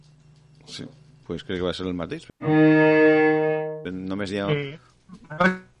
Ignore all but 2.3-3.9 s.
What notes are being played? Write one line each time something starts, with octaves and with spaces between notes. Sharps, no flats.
D#3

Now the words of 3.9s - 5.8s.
Només hi ha... Eh,